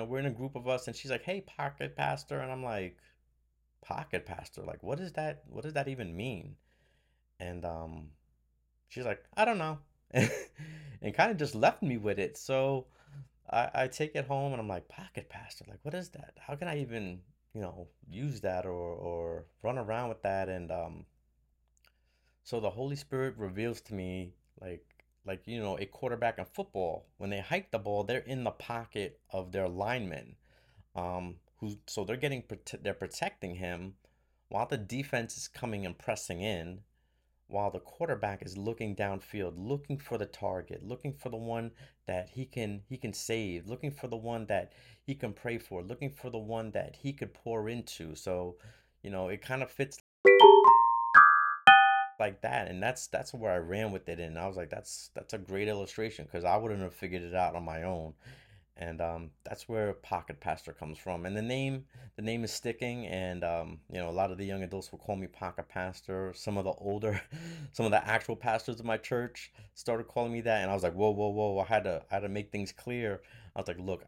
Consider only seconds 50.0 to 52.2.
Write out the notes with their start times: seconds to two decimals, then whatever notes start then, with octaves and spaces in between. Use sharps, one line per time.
50.25 G4 B4 B6 D7
50.40 G4 G#4 A5 A#5 G7
50.64 A#5 C6
51.15 D6 D#6 F6 G6 G#6
51.67 G5 D#6 F#6 A6 D#7 G7